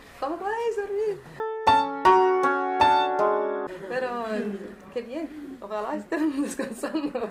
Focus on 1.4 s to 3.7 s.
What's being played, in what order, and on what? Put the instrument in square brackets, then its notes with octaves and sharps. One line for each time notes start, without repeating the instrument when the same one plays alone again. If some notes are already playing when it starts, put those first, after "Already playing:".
Already playing: [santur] A4
[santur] C#4 [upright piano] A5
[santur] F#4 [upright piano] A#5
[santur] C#4
[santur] D4 [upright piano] A5
[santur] G#3